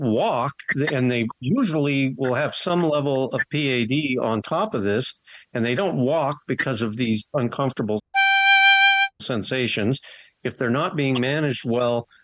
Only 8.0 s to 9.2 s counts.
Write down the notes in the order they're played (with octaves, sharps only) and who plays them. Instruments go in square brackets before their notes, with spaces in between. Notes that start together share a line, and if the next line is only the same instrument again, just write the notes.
[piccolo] G5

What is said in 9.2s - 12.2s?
sensations. If they're not being managed well